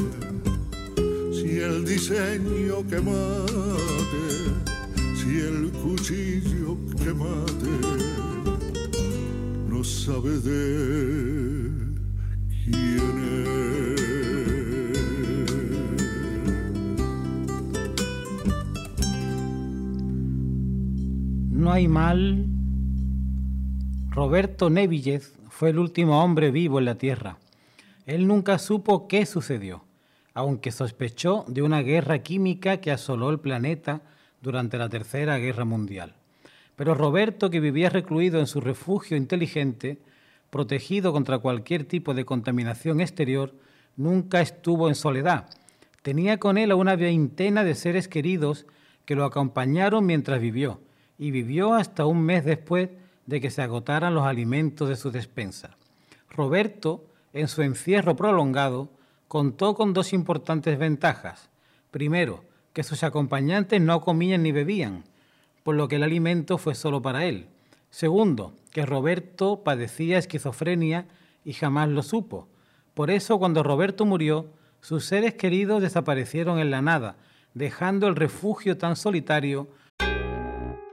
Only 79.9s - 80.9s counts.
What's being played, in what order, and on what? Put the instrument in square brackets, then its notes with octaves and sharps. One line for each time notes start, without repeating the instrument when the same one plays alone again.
[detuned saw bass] B1 [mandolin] G4 G#4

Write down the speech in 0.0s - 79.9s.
Si el diseño que mate, si el cuchillo que mate, no sabe de quién es. No hay mal. Roberto Nevillez fue el último hombre vivo en la Tierra. Él nunca supo qué sucedió, aunque sospechó de una guerra química que asoló el planeta durante la Tercera Guerra Mundial. Pero Roberto, que vivía recluido en su refugio inteligente, protegido contra cualquier tipo de contaminación exterior, nunca estuvo en soledad. Tenía con él a una veintena de seres queridos que lo acompañaron mientras vivió y vivió hasta un mes después de que se agotaran los alimentos de su despensa. Roberto, en su encierro prolongado, contó con dos importantes ventajas. Primero, que sus acompañantes no comían ni bebían, por lo que el alimento fue solo para él. Segundo, que Roberto padecía esquizofrenia y jamás lo supo. Por eso, cuando Roberto murió, sus seres queridos desaparecieron en la nada, dejando el refugio tan solitario